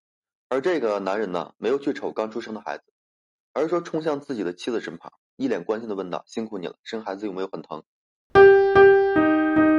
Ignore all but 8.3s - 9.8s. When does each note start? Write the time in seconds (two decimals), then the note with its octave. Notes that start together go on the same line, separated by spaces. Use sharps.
8.35 G4
8.75 G4
9.16 D#4
9.56 D#4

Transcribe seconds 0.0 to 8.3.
而这个男人呢，没有去瞅刚出生的孩子，而是说冲向自己的妻子身旁，一脸关心的问道：“辛苦你了，生孩子有没有很疼？”